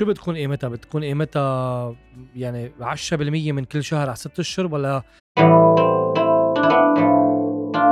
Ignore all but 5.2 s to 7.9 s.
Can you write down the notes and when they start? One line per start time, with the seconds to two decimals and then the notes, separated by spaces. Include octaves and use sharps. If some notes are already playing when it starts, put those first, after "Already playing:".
5.37 A2 E3 G3 B3
5.77 C4
6.15 C4 E4
6.56 D4
6.63 E4
6.70 B3 D4
6.96 A2 F3 A3
7.74 D4 F4